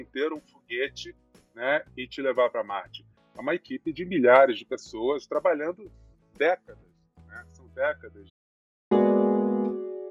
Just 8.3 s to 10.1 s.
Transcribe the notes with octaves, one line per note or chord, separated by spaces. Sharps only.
G#3 A#3 B3 F#4 G#4 D5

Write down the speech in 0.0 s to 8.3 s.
inteiro, um foguete, né, e te levar para Marte. É uma equipe de milhares de pessoas trabalhando décadas. Né? São décadas